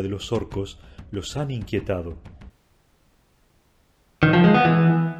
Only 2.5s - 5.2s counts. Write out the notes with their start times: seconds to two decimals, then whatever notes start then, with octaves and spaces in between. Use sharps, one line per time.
4.23 D#3
4.33 F3
4.44 G#3
4.54 B3
4.65 E3